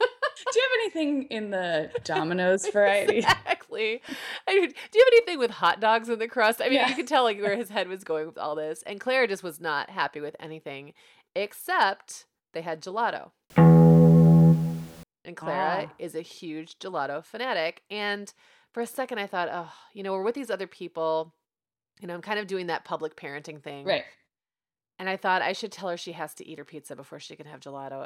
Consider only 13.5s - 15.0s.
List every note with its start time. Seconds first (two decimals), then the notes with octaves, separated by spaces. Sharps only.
13.58 E2